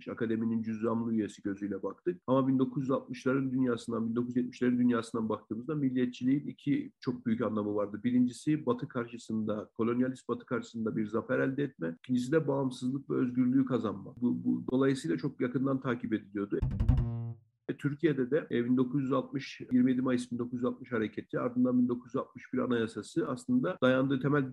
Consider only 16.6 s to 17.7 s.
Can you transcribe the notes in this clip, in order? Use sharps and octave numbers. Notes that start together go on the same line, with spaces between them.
B2
G2
A2
B2
A#2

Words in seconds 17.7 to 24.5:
E, Türkiye'de de e, 1960 27 Mayıs 1960 hareketi ardından 1961 Anayasası aslında dayandığı temel